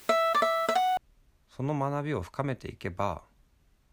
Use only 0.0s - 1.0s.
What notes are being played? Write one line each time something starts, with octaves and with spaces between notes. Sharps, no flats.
E5
D5
E5
E5
F#5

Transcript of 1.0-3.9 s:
その学びを深めていけば